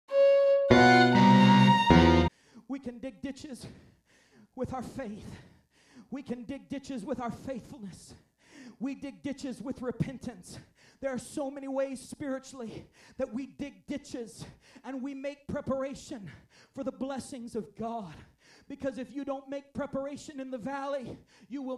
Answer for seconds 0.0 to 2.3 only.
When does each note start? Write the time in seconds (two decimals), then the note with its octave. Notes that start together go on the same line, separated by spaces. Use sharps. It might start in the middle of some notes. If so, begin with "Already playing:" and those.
0.10 C#5
0.71 B2 F4 F5 F#5
1.15 C3 G3 A#5
1.90 E2 F3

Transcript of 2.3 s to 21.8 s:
We can dig ditches with our faith. We can dig ditches with our faithfulness. We dig ditches with repentance. There are so many ways spiritually that we dig ditches and we make preparation for the blessings of God. Because if you don't make preparation in the valley, you will